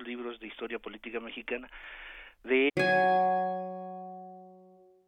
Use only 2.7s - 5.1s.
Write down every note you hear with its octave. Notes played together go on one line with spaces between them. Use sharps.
F#3 G#5